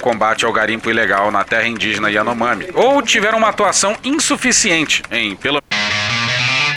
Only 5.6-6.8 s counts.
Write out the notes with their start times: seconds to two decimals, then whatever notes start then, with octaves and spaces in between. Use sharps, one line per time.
5.72 G#2
5.91 G#2
6.10 A#2
6.29 B2
6.39 B2
6.48 C3
6.59 D3